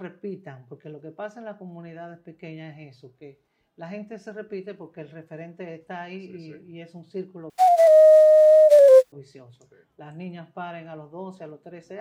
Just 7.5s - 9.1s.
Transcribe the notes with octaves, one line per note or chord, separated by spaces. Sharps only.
F#5
F5
E5
D#5
D5
C#5
C5